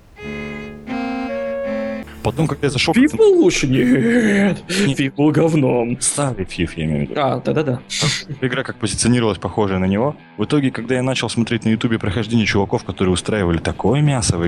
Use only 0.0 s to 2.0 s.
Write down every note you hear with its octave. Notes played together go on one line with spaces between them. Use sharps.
D2 G#4
A#3 C4
C#5
A3 C4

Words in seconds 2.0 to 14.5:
Потом, когда я зашел... Фиф был лучше? Нет. Фиф был говном. Старый фиф, я имею в виду. А, да-да-да. Игра как позиционировалась похожая на него. В итоге, когда я начал смотреть на ютубе прохождение чуваков, которые устраивали такое мясо в